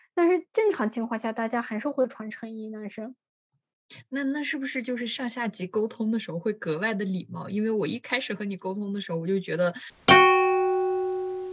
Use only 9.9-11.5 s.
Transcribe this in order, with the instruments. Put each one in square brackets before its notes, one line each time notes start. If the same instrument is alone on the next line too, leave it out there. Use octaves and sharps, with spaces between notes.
[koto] F#4 G5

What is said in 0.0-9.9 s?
但是正常情况下，大家还是会穿衬衣，男生。那那是不是就是上下级沟通的时候会格外的礼貌？因为我一开始和你沟通的时候，我就觉得